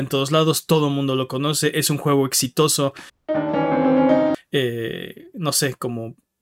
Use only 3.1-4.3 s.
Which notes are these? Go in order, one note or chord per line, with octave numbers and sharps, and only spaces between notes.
D#4
D#2 D4
E3 C#4
D#2 C4
C4
C#3
C#4
F#2 D#4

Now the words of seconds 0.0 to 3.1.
en todos lados, todo el mundo lo conoce, es un juego exitoso,